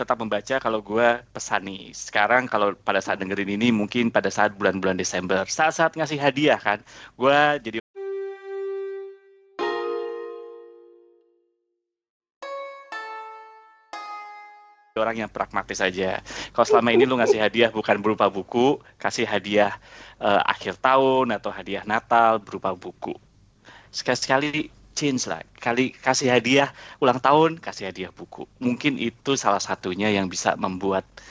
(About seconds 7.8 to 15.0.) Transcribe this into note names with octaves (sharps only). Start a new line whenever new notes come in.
G4
F4 G#4 A#4
C#5
A4
G#4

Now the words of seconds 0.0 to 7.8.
tetap membaca kalau gue pesan nih sekarang kalau pada saat dengerin ini mungkin pada saat bulan-bulan Desember. Saat-saat ngasih hadiah kan. Gue jadi